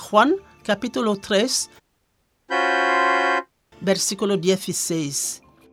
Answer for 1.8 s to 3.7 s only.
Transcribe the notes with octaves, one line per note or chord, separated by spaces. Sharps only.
C#4 F4 F#4 C5 B5 G6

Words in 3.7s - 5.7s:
versículo 16.